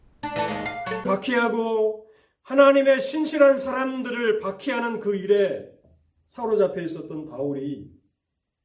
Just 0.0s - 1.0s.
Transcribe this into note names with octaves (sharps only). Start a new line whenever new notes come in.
D4
E3 A4
D#2 G#3
F5
F#3 A4